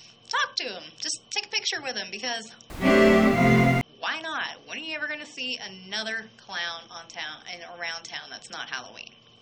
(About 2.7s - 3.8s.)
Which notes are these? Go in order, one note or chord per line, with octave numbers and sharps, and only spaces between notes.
F#3 A3 C4 D4 G4 E5
C3 F3 A3 B3 F5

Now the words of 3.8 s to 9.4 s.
why not? When are you ever going to see another clown on town and around town that's not Halloween?